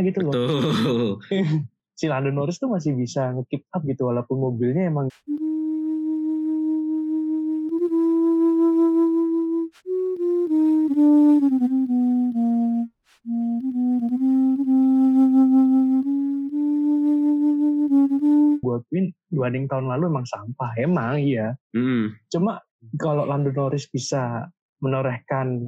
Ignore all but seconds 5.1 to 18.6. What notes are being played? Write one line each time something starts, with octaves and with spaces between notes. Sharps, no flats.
D4
D#4
E4
F4
E4
F#4
F4
D#4
C#4
D4
C#4
C4
B3
C4
B3
A#3
A#3
C4
B3
A#3
B3
C4
C#4
C4
C#4
D4
C#4
C#4
D4